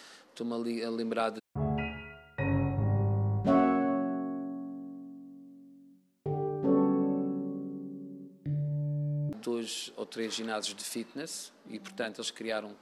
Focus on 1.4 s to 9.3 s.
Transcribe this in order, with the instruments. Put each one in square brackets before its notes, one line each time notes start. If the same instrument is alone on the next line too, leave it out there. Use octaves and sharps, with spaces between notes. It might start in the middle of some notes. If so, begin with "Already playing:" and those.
[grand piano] D2 G#4 E5
F6 B6 D#7 F7
G1 C#3 C#4 A#5 A#6 D#7
G#1 G3
[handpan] F#3 A#3 C#4 C#5 E5 F#5
D3 G4
F#3 G3 B3 C#4 A4 C#5
[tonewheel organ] D3